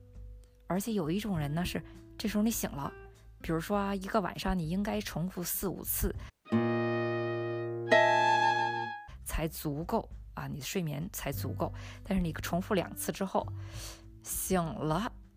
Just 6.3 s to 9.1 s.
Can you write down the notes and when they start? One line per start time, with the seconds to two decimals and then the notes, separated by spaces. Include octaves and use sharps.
6.52 A#2 D#5
7.91 D#5 E5 G#5 A5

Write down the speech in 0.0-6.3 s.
而且有一种人呢，是这时候你醒了，比如说一个晚上你应该重复四五次